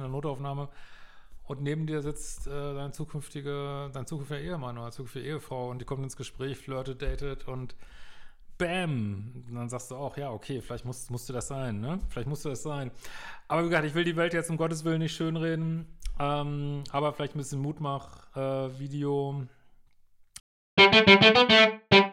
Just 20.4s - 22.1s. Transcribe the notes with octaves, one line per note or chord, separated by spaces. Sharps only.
G3
A3
G3
A3
B3
A3
G3